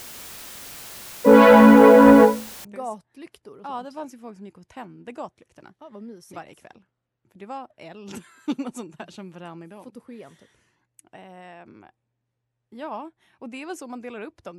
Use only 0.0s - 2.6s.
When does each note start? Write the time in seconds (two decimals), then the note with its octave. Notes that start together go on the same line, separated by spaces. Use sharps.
1.24 A3 C#4 B4